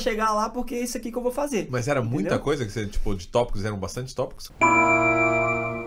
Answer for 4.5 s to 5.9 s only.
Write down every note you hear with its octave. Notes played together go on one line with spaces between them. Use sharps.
A#2 D#4 E4 B5 D7